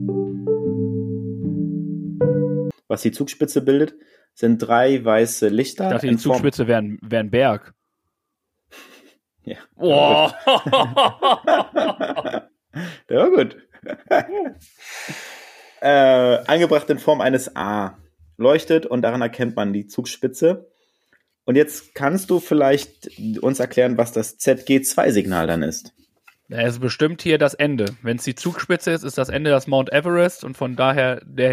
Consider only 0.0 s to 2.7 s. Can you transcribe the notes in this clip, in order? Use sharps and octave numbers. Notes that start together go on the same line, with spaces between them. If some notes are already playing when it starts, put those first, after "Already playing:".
Already playing: B2 G3 D4
G4
A4
A2 G3 C4
E3 G3 D4
D3 G3 D4 B4